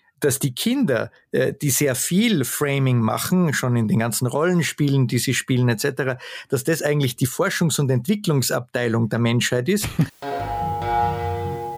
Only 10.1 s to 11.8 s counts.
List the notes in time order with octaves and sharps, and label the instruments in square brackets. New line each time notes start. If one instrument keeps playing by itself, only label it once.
[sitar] C#3
B2
[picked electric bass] G#1 [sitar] A#2
[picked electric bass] F#2 D#3 F#3
[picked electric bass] G#1 [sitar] A#2
[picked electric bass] F#2 D#3 F#3
F#2
C#3 F#3